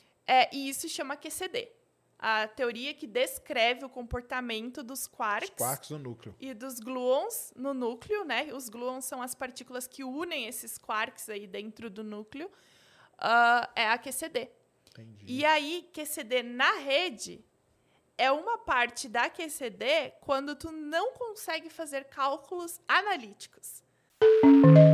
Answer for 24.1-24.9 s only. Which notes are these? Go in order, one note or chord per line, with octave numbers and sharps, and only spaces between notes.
A4
C#4
D#3
D#5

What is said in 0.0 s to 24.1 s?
é, e isso chama QCD. A teoria que descreve o comportamento dos quarks, quarks no núcleo. e dos gluons no núcleo, né? Os gluons são as partículas que unem esses quarks aí dentro do núcleo. ah, é a QCD. Entendi. E aí, QCD na rede é uma parte da QCD quando tu não consegue fazer cálculos analíticos.